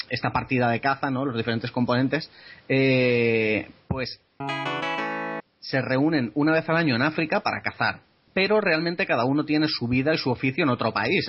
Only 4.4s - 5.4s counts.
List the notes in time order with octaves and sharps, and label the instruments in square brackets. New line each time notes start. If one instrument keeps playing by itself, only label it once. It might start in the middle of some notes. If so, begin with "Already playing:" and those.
Already playing: [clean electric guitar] C#3
E4 G#4
E3 D4 F#4
C#4 E4
E3 A3 C#4